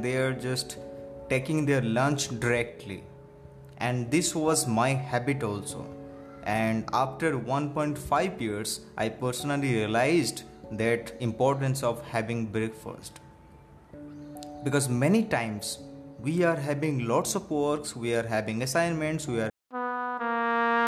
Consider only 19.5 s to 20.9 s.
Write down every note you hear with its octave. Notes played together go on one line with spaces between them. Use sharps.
B3
A#3